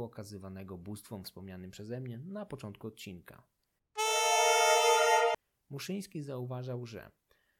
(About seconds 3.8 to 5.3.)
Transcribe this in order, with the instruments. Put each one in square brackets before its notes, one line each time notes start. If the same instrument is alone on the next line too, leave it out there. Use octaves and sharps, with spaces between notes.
[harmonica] A4 [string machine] A#4 D#5 F5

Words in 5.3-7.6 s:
Muszyński zauważał, że,